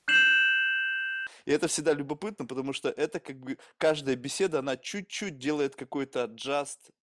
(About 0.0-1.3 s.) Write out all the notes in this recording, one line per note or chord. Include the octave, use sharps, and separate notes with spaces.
F#6 G6 C7 E7 F#7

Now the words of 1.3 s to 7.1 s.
И это всегда любопытно, потому что это как бы каждая беседа, она чуть-чуть делает какой-то аджаст,